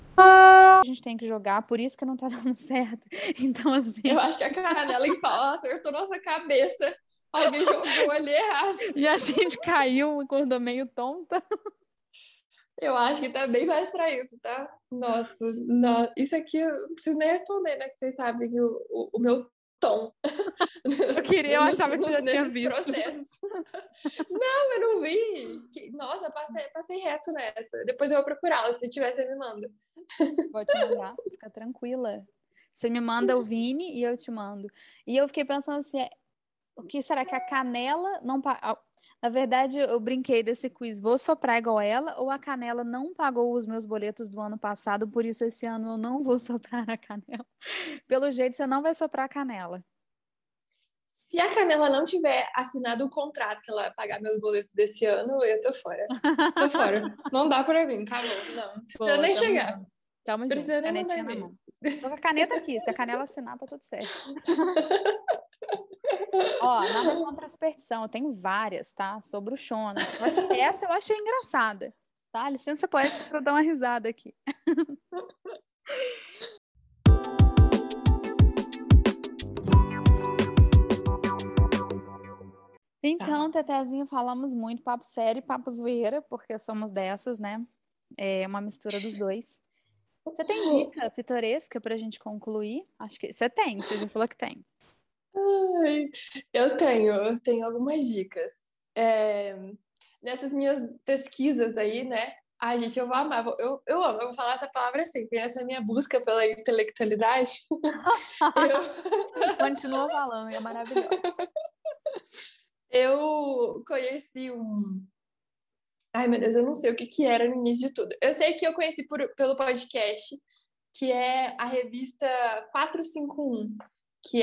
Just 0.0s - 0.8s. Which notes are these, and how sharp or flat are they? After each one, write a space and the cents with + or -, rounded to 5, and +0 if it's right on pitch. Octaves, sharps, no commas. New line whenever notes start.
F#4 +35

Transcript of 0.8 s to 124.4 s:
gente tem que jogar, por isso que não tá dando certo? Então, assim, Eu acho que a canela em pau acertou nossa cabeça. Alguém jogou ali errado. e a gente caiu, acordou meio tonta. Eu acho que tá bem mais pra isso, tá? Nossa, no- isso aqui eu não preciso nem responder, né? Que vocês sabem o, o, o meu tom. Eu queria, eu Nos- achava que você já tinha visto. processos. Não, eu não vi. Nossa, passei, passei reto nessa. Depois eu vou procurar. Se tiver, você me manda. Vou te mandar, fica tranquila. Você me manda o Vini e eu te mando. E eu fiquei pensando assim, é, o que será que a canela não Na verdade, eu brinquei desse quiz. Vou soprar igual ela ou a canela não pagou os meus boletos do ano passado, por isso esse ano eu não vou soprar a canela. Pelo jeito, você não vai soprar a canela. Se a Canela não tiver assinado o contrato que ela vai pagar meus boletos desse ano, eu tô fora. Tô fora. Não dá pra mim, acabou. Não, não precisa nem chegar. junto. Tamo junto, Precisa nem canetinha na mão. Tô com a caneta aqui, se a canela assinar, tá tudo certo. Ó, nada contra a superstição, eu tenho várias, tá? Sobre o Shona. Só que essa eu achei engraçada, tá? Licença poética pra eu dar uma risada aqui. Então, Tetezinho, falamos muito papo sério e papo zoeira, porque somos dessas, né? É uma mistura dos dois. Você tem dica pitoresca pra gente concluir? Acho que você tem, você já falou que tem. Ai, eu tenho, eu tenho algumas dicas. É, nessas minhas pesquisas aí, né? Ai, gente, eu vou amar. Eu, eu amo, eu vou falar essa palavra sempre. Essa minha busca pela intelectualidade. eu, Continua falando, é maravilhoso. eu conheci um. Ai, meu Deus, eu não sei o que que era no início de tudo. Eu sei que eu conheci por, pelo podcast, que é a revista 451, que